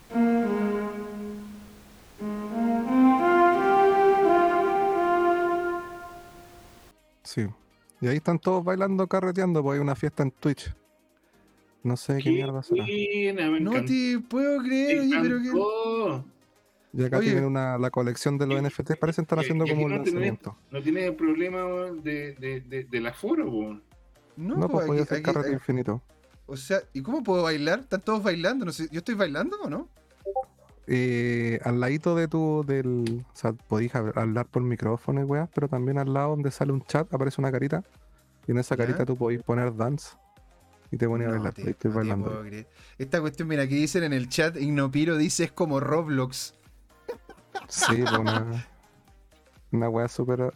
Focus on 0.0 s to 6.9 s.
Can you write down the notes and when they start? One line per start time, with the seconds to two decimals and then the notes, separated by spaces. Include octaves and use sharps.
0.12 A#3
0.46 G#3
2.19 G#3
2.53 A#3
2.88 C4
3.22 F4
3.58 G4
4.26 F4
4.60 G4
4.95 F4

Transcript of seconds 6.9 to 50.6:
Sí. Y ahí están todos bailando, carreteando, porque hay una fiesta en Twitch. No sé qué, mierda será. no te puedo creer, oye, pero que. Y acá tienen una, la colección de los NFTs, parecen estar haciendo como un lanzamiento. no tiene el problema de, de, de, del aforo, No, no pues, pues hacer carrete infinito. O sea, ¿y cómo puedo bailar? ¿Están todos bailando? No sé, ¿yo estoy bailando o no? eh, al ladito de tu, del, o sea, podéis hablar por micrófono y weas, pero también al lado donde sale un chat aparece una carita y en esa carita tú podéis poner dance y te pones a bailar, estoy bailando. Esta cuestión, mira, aquí dicen en el chat, Ignopiro dice es como Roblox. Sí, pues una, una wea súper